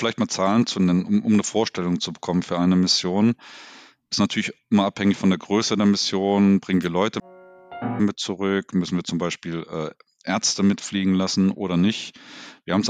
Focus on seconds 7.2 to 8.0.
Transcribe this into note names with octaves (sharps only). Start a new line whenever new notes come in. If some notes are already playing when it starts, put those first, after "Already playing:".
Already playing: F#3 F5
F5
A#2 G3 B3 F#5